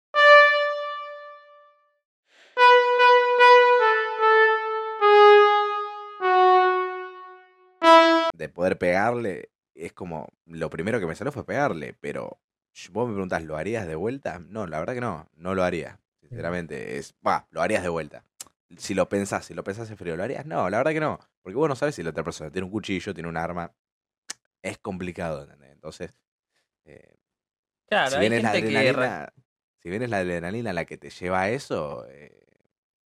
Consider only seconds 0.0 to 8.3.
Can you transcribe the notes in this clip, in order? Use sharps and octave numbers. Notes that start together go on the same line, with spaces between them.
D5
B4
B4
B4
A4
A4
G#4
F#4
E4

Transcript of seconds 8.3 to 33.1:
de poder pegarle, es como, lo primero que me salió fue pegarle, pero vos me preguntás, ¿lo harías de vuelta? No, la verdad que no, no lo haría. Sinceramente, es, va, lo harías de vuelta. Si lo pensás, si lo pensás en frío, ¿lo harías? No, la verdad que no. Porque vos no sabes si la otra persona tiene un cuchillo, tiene un arma. Es complicado, ¿entendés? Entonces, eh, Claro, si hay gente que... si bien es la adrenalina la que te lleva a eso, eh,